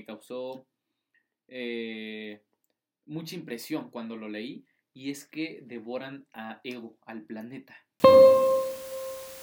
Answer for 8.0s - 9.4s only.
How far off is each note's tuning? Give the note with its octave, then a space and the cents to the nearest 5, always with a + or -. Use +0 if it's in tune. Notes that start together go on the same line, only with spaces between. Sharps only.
C5 +20